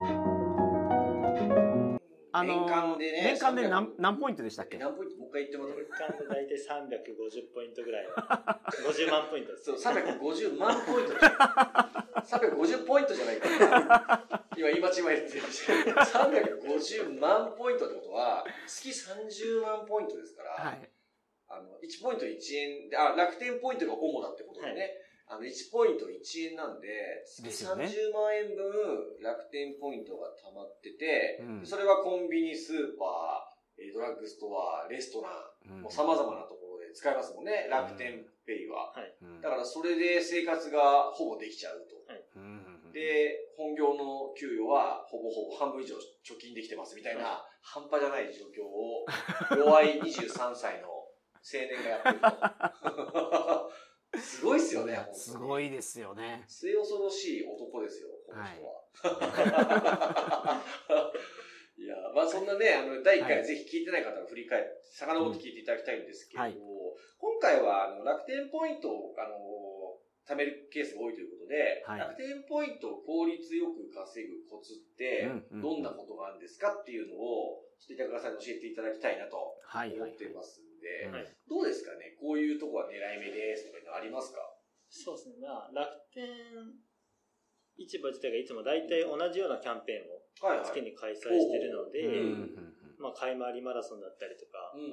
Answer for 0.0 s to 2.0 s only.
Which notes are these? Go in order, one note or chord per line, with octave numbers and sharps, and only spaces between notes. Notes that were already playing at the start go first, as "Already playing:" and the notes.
Already playing: F#2 A#5
D#4
F#2
F3
F#2 G#5
D#4
B3 F#5
F3
B3 F5
G#3
C#5
G#3 D#5
B2